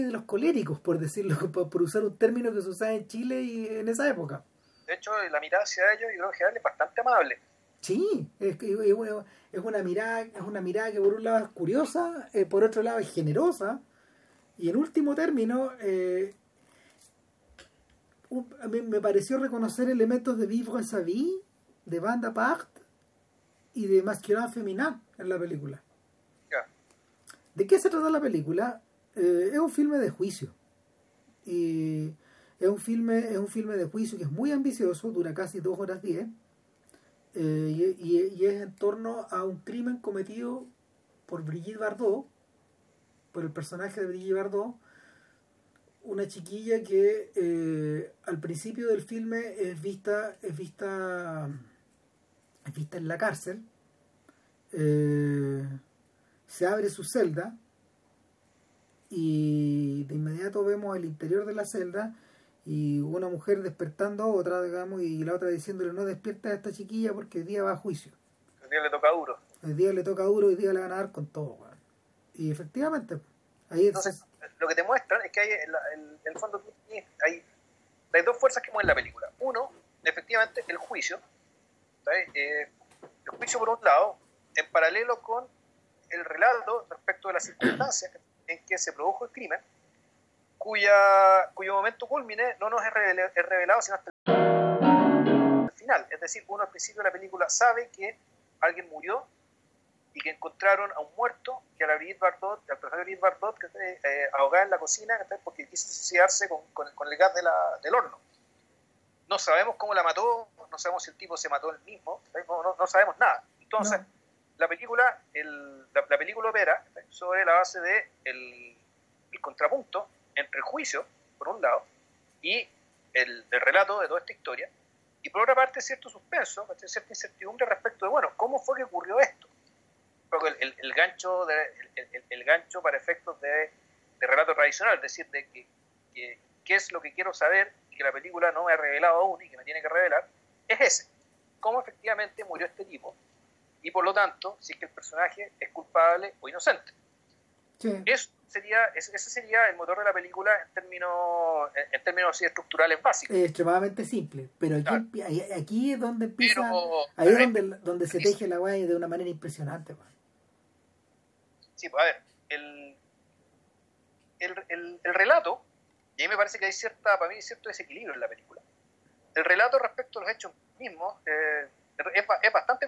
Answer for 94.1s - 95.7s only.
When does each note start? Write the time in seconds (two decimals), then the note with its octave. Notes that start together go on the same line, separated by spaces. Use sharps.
94.28 E3 F#4 A#4 D5 D#5 F5
94.80 F2 B3 C#4 D4 A#5
94.97 D3 A#3 C#4 D4 F#4
95.26 C#3 A#3 C#4 D#4 G#4